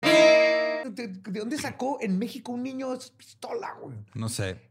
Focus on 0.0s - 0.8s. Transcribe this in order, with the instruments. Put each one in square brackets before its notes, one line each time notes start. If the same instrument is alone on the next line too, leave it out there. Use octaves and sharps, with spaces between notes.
[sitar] A#3 D#4 E4